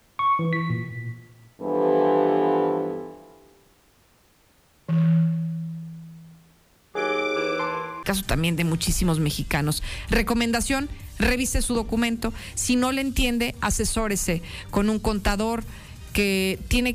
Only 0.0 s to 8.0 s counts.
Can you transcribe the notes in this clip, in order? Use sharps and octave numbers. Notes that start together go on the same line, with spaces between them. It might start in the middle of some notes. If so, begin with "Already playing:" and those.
C#6
E3
B6
A#2
G2 E3 F3 B3 G4 A4
E3
D#2 F#3 G#4 D6
E3
A5 C6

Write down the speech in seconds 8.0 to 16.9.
caso también de muchísimos mexicanos. Recomendación, revise su documento, si no le entiende, asesórese con un contador que tiene